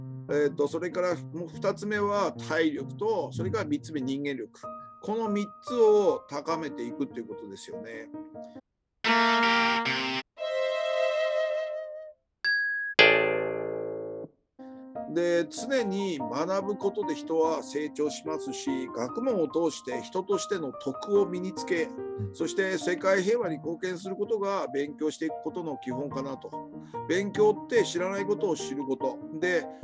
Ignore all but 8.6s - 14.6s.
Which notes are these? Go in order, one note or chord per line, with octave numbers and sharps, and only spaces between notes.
A3 A#3
G4 A#4
C3
C5 D#5 E5
G#6
A1 G#4 D5 E5 G5 A5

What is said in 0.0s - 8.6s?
えーと、それからもう2つ目は体力とそれから3つ目人間力 この3つを高めていくっていうことですよね。